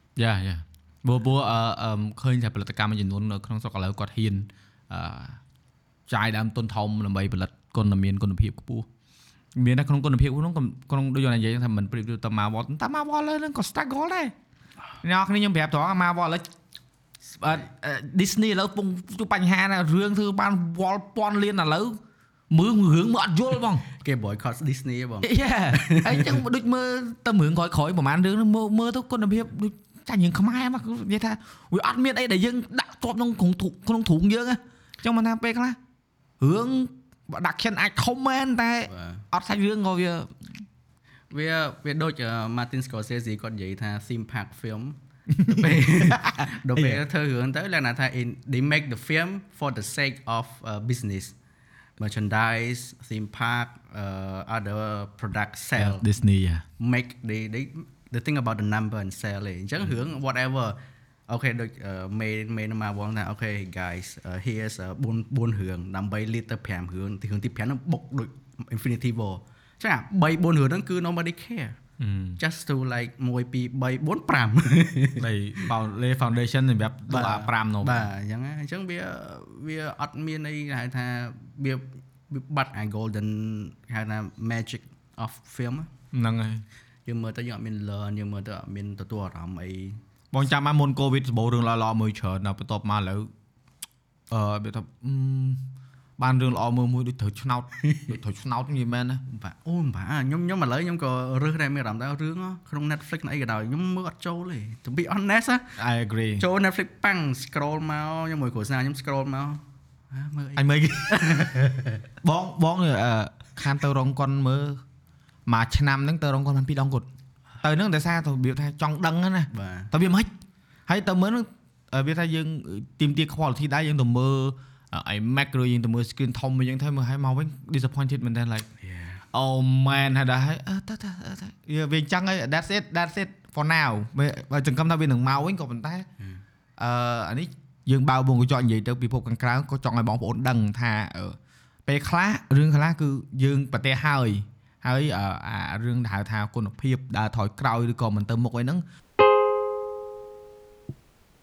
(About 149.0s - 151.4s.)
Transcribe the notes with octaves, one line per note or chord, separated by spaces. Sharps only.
G#4 C5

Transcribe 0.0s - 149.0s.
យ៉ាយ៉ាព្រោះព្រោះអឺអឺឃើញថាផលិតកម្មមួយចំនួននៅក្នុងស្រុកឥឡូវគាត់ហ៊ានអឺចាយដើមទុនធំដើម្បីផលិតគុណមានគុណភាពខ្ពស់មានតែក្នុងគុណភាពក្នុង ក្នុងដូចយើងនិយាយថាមិនប្រៀបទៅតាម Marvel តាម Marvel លើហ្នឹងក៏ struggle ដែរ អ្នកនរគ្នាខ្ញុំប្រាប់ត្រង់ Marvel ឥឡូវ អឺ Disney ឥឡូវពង ជួបបញ្ហាណារឿងធ្វើបានវល់ពាន់លានឥឡូវមើលរឿងមើលអត់យល់បង គេ boycott Disney ហ៎បងយ៉ា ហើយអញ្ចឹងដូចមើលទៅរឿងក្រោយក្រោយប្រហែលរឿងហ្នឹងមើលមើលទៅគុណភាពដូចចាញ់រឿងខ្មែរមកគឺនិយាយថាវាអត់មានអីដែលយើងដាក់ជាប់ក្នុងក្នុងធុងក្នុងធុងយើងណាអញ្ចឹងមិនថាពេលខ្លះរឿងដាក់ខិនអាចធំមែនតែបាទអត់សាច់រឿងក៏វាវា វាដូចអឺ Martin Scorsese គាត់និយាយថា theme park film ដល់ពេល ដល់ពេលធ្វើរឿងទៅលក្ខណៈថា in they make the film for the sake of uh, business merchandise theme park uh, other product sell Disney យ៉ា make they they the thing about the number and sell ឯងអញ្ចឹងរឿង whatever អូខេដូចមេមេនៅមកវងថាអូខេ guys uh, here's 4 4រឿងដើម្បី lead ទៅ5រឿងទីរឿងទី5ហ្នឹងបុកដូច Infinity War អញ្ ចឹងអា3 4រឿងហ្នឹងគឺ nobody care just to like 1 2 3 4 5 បី foundation សម្រាប់ដុល្លារ5នោះបាទអញ្ចឹងណាអញ្ចឹងវា វាអត់មានអីគេហៅថាវា វាបាត់អា golden គេហៅថា magic of film ណា ហ្នឹងហើយ យើងមើលទៅយើងអត់មាន learn យើងមើលទៅអត់មានទទួលអារម្មណ៍អី បងចាំបានមុនកូវីដសម្បូររឿងល្អៗមើលច្រើនដល់បន្ទាប់មកឥឡូវអឺវាថាអឺបានរឿងល្អមើលមួយដូចត្រូវឆ្នោតដូចត្រូវឆ្នោតនិយាយមែនណាបាទអូបាទខ្ញុំខ្ញុំឥឡូវខ្ញុំក៏រើសដែរមានអារម្មណ៍ថារឿង ក្នុង Netflix អីក៏ដោយខ្ញុំមើលអត់ចូលទេ to be honest ណា I agree ចូល Netflix ប៉ាំង scroll មកខ្ញុំមើលគ្រួសារខ្ញុំ scroll មក ហ่าមើលអីអញមើលគេបងបងអឺខានទៅរងកុនមើលមួយឆ្នាំហ្នឹងទៅរងកុនបានពីរដងគាត់ទៅហ្នឹងតែសារទៅរបៀបថាចង់ដឹងហ្នឹងណាបាទតែវាមិនហើយទៅមើលហ្នឹងអឺវាថាយើង ទីមទា quality ដែរយើងទៅមើល អី Mac ឬយើងទៅមើល screen ធំអីចឹងទៅមើលឲ្យមកវិញ disappointed មែនតើ like Yeah. oh man ហើយដែរហើយអឺតើតើអឺតើវាវាអញ្ចឹងហើយ that's it that's it for now បើបើចង្កឹមថាវានឹងមកវិញក៏ប៉ុន្តែ អឺអានេះយើងបើវងកញ្ចក់និយាយទៅពិភពខាងក្រៅក៏ចង់ឲ្យបងប្អូនដឹងថាអឺពេលខ្លះរឿងខ្លះគឺយើងប្រទេសហើយហើយអឺអារឿងដែលហៅថាគុណភាពដើរថយក្រោយឬក៏មិនទៅមុខអីហ្នឹង